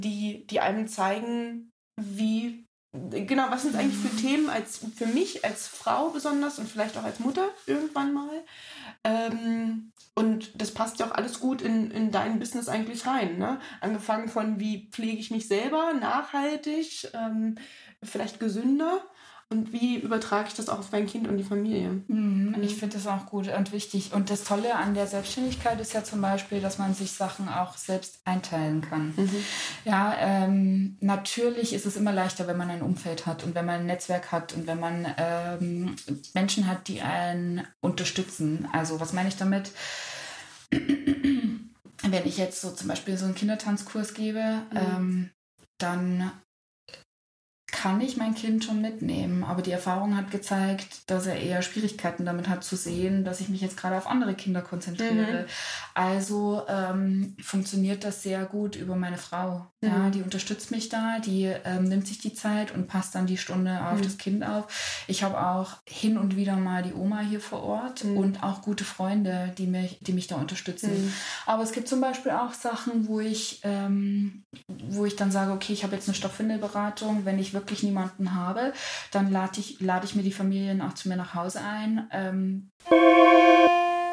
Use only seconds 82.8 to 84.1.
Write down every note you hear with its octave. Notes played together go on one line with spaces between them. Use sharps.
E4 F4 C5 C#6